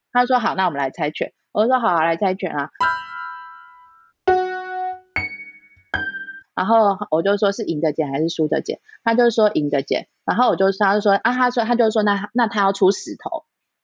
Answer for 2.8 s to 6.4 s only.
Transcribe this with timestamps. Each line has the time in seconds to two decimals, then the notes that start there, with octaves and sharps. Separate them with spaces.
2.81 B5 E6 F6 G6
4.27 F#4
5.16 C#7
5.94 G6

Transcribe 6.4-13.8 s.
然后我就说是赢的剪还是输的剪，他就说赢的剪。然后我就他就说啊，他说他就说那那他要出石头，